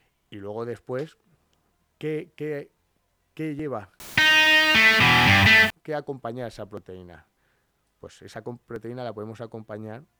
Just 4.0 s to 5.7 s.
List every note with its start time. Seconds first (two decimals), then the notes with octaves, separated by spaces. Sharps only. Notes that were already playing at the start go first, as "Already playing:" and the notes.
4.18 D#4
4.75 A3
5.01 B2 E3
5.27 G2
5.47 A3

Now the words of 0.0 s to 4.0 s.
Y luego después, ¿qué, qué, qué lleva?